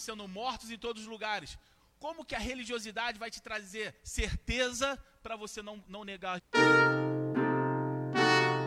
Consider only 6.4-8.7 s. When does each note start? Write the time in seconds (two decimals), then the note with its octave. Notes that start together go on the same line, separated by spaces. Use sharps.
6.54 C3 F3 C4 D#4 A4 A#4
7.34 C3 F3 C4 D#4 A4
8.15 C3 F3 C4 D#4 F#4 A4